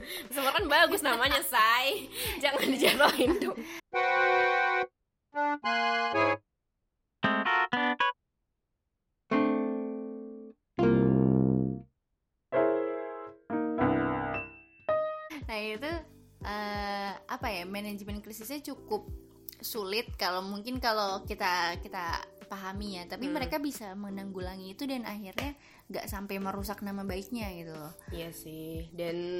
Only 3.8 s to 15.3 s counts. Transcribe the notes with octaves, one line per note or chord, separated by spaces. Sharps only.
F#4 B4 C5 F#5 G5
D4
A#3 G#5 C6 F#6
G#2 E4 G#4 C#5 G#5
G#3 A3 C4
F4 F#4 A4 A#4
B3 D4
B4 C#5
A3 C4 D4
C2 A#3 F4
E4 G#4 A#4 C5 C#5 E5
A#3 D#4
C2 G2 B3 E4
E7
D#5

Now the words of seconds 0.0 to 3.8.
Semua kan bagus namanya, say. Jangan dijatuhin dong.